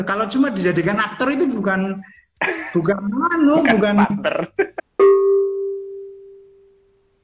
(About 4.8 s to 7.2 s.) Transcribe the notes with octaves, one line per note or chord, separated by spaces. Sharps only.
G4 A4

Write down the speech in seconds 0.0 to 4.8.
Kalau cuma dijadikan aktor itu bukan bukan manu bukan, bukan partner.